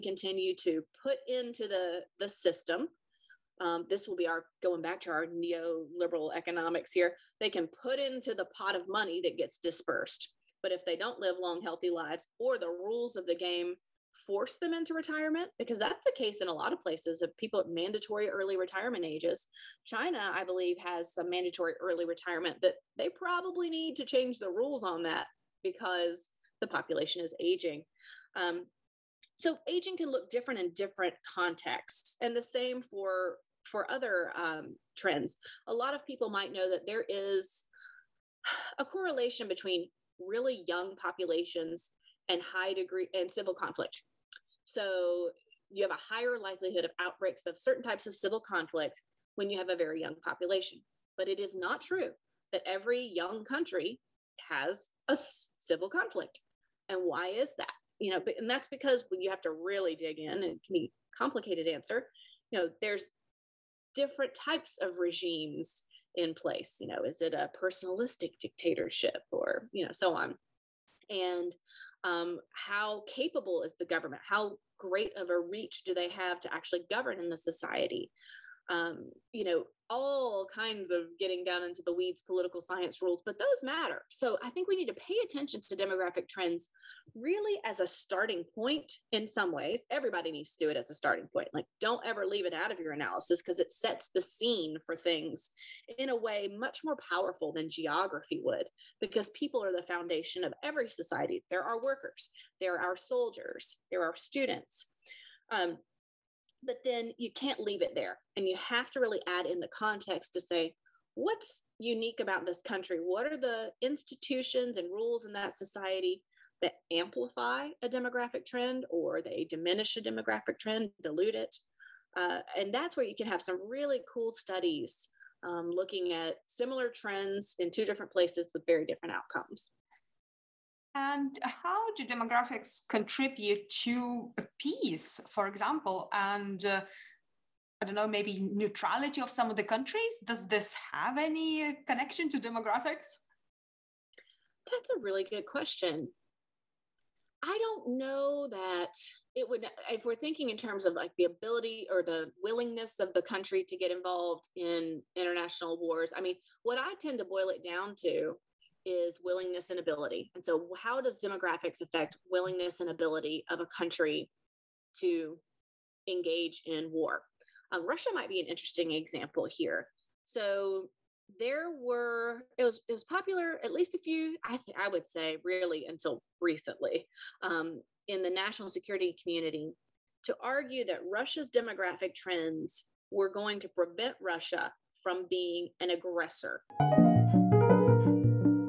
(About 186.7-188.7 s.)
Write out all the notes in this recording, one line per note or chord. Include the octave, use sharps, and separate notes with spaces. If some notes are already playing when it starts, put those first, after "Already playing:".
Already playing: G#5
D3 F#5
D#5
F3 A#3 D4
F5
A#2
F#3 D4
A#2 G#4
A#4
F#3 D4 B4
G#4
A#2 A#4
F#3 D4
A#2
F#3 D4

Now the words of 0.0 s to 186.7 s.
continue to put into the, the system. Um, this will be our going back to our neoliberal economics here. They can put into the pot of money that gets dispersed. But if they don't live long, healthy lives, or the rules of the game force them into retirement because that's the case in a lot of places of people at mandatory early retirement ages. China, I believe, has some mandatory early retirement that they probably need to change the rules on that because the population is aging. Um, so aging can look different in different contexts, and the same for for other um, trends. A lot of people might know that there is a correlation between really young populations and high degree and civil conflict. So you have a higher likelihood of outbreaks of certain types of civil conflict when you have a very young population. But it is not true that every young country has a civil conflict. And why is that? You know, and that's because when you have to really dig in and it can be complicated answer, you know, there's different types of regimes in place. You know, is it a personalistic dictatorship or, you know, so on. And um, how capable is the government? How great of a reach do they have to actually govern in the society um, you know all kinds of getting down into the weeds political science rules, but those matter. So I think we need to pay attention to demographic trends really as a starting point in some ways. Everybody needs to do it as a starting point. Like, don't ever leave it out of your analysis because it sets the scene for things in a way much more powerful than geography would, because people are the foundation of every society. There are workers, there are soldiers, there are students. Um, but then you can't leave it there. And you have to really add in the context to say, what's unique about this country? What are the institutions and rules in that society that amplify a demographic trend or they diminish a demographic trend, dilute it? Uh, and that's where you can have some really cool studies um, looking at similar trends in two different places with very different outcomes. And how do demographics contribute to peace, for example, and uh, I don't know, maybe neutrality of some of the countries? Does this have any connection to demographics? That's a really good question. I don't know that it would, if we're thinking in terms of like the ability or the willingness of the country to get involved in international wars. I mean, what I tend to boil it down to is willingness and ability. And so, how does demographics affect willingness and ability of a country to engage in war? Um, Russia might be an interesting example here. So, there were it was it was popular at least a few I think I would say really until recently um, in the national security community to argue that Russia's demographic trends were going to prevent Russia from being an aggressor